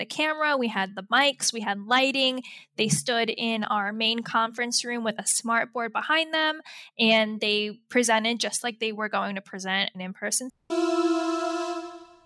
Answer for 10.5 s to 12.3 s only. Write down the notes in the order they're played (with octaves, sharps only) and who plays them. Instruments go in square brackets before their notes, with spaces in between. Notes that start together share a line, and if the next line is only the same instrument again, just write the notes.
[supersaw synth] E4 F4 E6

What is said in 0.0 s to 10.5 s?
a camera, we had the mics, we had lighting. They stood in our main conference room with a smart board behind them and they presented just like they were going to present an in-person